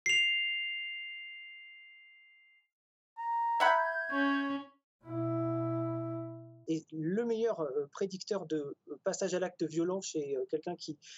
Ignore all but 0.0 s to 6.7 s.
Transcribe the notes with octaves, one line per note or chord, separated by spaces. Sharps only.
C7 F7
A#5
E5 F#5 B5 G6 G#6
C#4 C#5
B2 E4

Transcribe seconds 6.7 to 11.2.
Et le meilleur euh, prédicteur de passage à l'acte violent chez euh, quelqu'un qui,